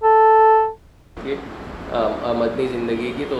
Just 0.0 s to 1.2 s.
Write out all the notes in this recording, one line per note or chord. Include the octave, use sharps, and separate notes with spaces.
A4